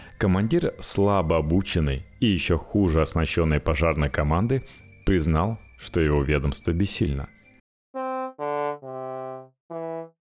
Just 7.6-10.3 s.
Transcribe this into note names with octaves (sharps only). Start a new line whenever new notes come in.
C4
D3
C3
E3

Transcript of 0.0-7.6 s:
командир слабо обученной и еще хуже оснащенной пожарной команды признал, что его ведомство бессильно.